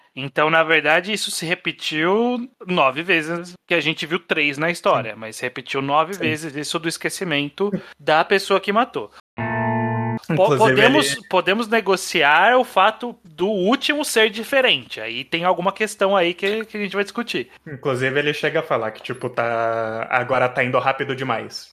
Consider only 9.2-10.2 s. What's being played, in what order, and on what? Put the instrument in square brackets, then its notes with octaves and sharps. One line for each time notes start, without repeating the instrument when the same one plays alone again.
[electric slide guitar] A#2 A3